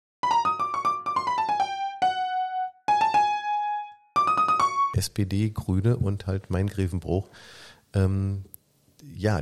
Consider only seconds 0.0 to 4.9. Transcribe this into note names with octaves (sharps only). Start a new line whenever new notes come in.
B5
A#5
D#6
D6
C#6
D6
D6
C6
B5
A5
G#5
G5
F#5
G#5
A5
G#5
D6
D#6
D#6
D#6
C#6